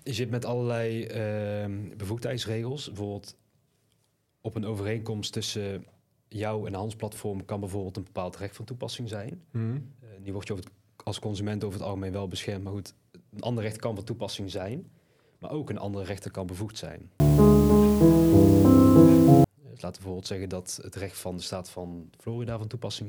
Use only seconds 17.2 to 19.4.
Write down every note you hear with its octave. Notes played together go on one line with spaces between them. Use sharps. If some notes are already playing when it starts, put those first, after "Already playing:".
Already playing: D2 D3
G#3
G#3
E3
G2
C4
E3
C#3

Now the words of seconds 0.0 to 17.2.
Je zit met allerlei ehm, bevoegdheidsregels. Bijvoorbeeld op een overeenkomst tussen jou en Hans platform kan bijvoorbeeld een bepaald recht van toepassing zijn. Mhm. Eh, die wordt je over het- als consument over het algemeen wel beschermd. Maar goed, een ander recht kan van toepassing zijn. Maar ook een andere rechter kan bevoegd zijn.